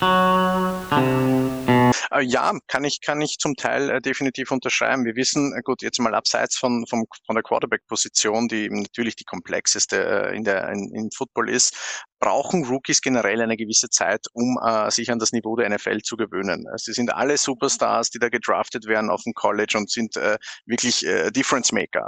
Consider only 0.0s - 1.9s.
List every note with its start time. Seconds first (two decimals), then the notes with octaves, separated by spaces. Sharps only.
0.02 F#3
0.92 D3
0.97 C3
1.68 B2